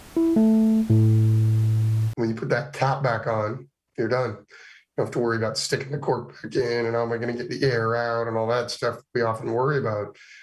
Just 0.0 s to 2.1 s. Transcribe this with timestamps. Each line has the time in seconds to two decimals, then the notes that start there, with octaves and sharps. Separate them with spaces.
0.17 E4
0.36 A3
0.90 A2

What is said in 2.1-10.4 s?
When you put that cap back on, you're done. Have to worry about sticking the cork back in and how am I going to get the air out and all that stuff we often worry about.